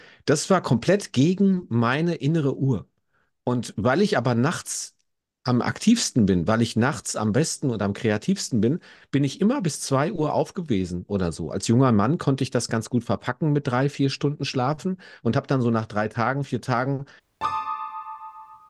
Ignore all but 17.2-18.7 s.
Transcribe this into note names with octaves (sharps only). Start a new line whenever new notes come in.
A5 C6 D6 D#6